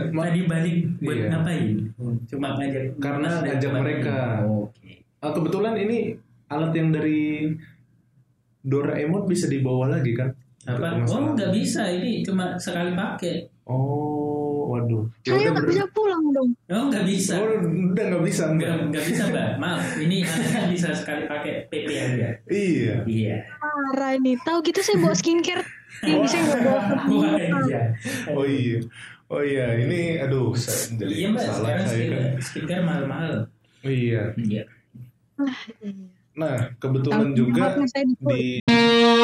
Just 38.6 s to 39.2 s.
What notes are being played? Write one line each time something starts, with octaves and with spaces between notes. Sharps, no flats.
A#3